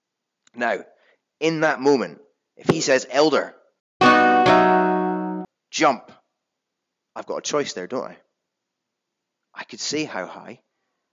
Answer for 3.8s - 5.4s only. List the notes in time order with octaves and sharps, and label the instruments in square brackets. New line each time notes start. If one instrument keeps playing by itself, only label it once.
[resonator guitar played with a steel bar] G3 B3 D#4 [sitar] F#4
[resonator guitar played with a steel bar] F#3 D#4 E5